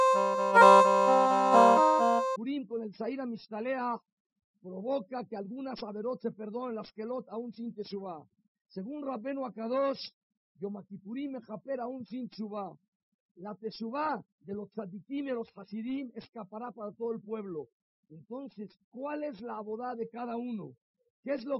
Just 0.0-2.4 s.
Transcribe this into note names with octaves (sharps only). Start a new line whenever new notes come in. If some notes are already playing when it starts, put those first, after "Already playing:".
Already playing: C5
G3
G3
A#4
G3 C5
G3
C4
G3
A#3
D#4
A#3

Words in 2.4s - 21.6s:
con el Zaira Mistalea provoca que algunas averot se perdonen las kelot aún sin Teshuvah. Según Rabbenu Akadosh, Yom Kippurim Japer aún sin Teshuvah. La Teshuvah de los tzadikim y los hasidim escapará para todo el pueblo. Entonces, ¿cuál es la abodá de cada uno? ¿Qué es lo